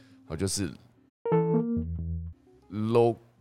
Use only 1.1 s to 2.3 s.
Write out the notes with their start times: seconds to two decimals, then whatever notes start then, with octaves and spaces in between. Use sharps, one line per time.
1.26 A#4
1.32 E3 A4
1.54 A#3
1.77 E2
1.99 E2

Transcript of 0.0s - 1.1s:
哦，就是